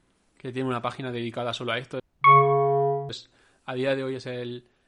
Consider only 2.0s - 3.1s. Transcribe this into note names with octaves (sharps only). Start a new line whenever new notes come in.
C#3 C#6